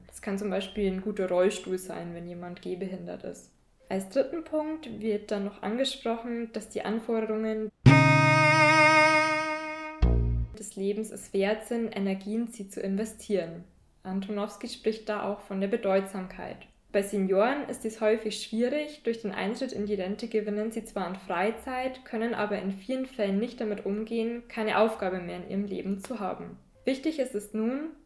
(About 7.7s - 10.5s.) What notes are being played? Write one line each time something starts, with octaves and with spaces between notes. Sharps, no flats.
B2 D3 C#4 D#4
A#1